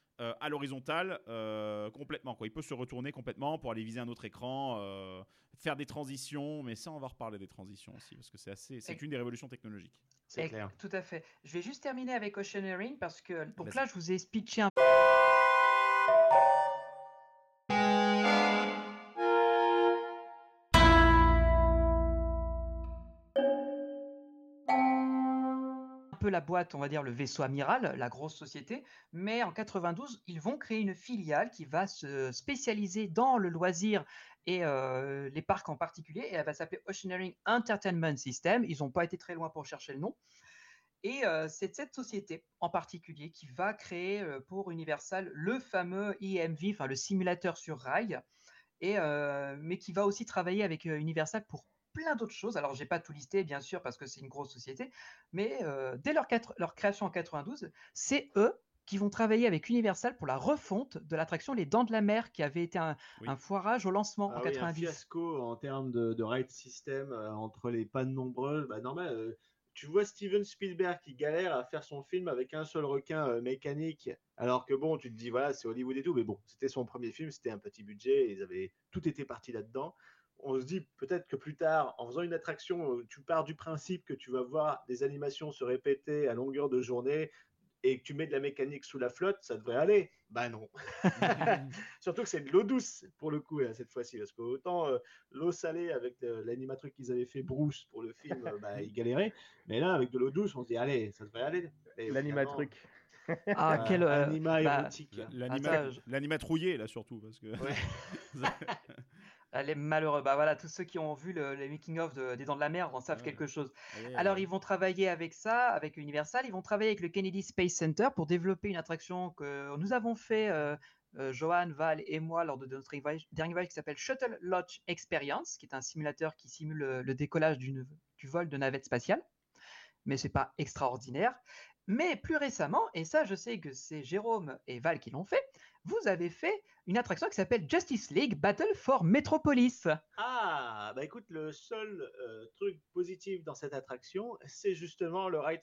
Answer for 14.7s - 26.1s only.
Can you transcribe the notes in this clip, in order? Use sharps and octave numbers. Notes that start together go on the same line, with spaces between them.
G4 B4 C5 E5 C6
E5
C#5 D5 G5 A#5
G#3 B4 G5 G#5
B3 D4 C5 F5
F4 A#4 G#5
A#1 E2 E4
D4 C#5
C4 F5 G5 A5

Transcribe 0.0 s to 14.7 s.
euh, à l'horizontale euh, complètement. Quoi. Il peut se retourner complètement pour aller viser un autre écran, euh, faire des transitions, mais ça on va reparler des transitions aussi parce que c'est assez, c'est une des révolutions technologiques. C'est clair. Tout à fait. Je vais juste terminer avec Oceaneering parce que donc là, je vous ai pitché un